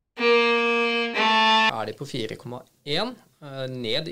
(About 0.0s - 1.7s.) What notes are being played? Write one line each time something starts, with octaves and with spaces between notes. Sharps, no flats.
A#3
A3